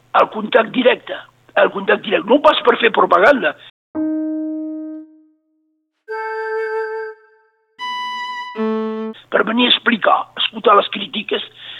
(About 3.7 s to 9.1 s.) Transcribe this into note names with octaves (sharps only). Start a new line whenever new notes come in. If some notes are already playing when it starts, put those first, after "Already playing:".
D#4
A4 G6
B5
A3